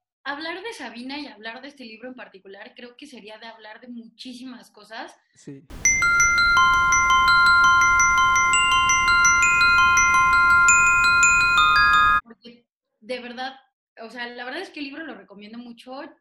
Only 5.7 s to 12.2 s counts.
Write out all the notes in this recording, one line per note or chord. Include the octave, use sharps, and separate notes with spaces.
C7
F6
C7
F6
C6
C6
C7
C6
F6
F6
C6
C7
C7
C6
C7
F7
C6
C7
F6
C7
D#7
F6
C6
C7
C6
F6
F6
D#7
D#7
F6
D#7
F6
D#6
G#6
D#6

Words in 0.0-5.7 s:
hablar de Sabina y hablar de este libro en particular, creo que sería de hablar de muchísimas cosas. Sí.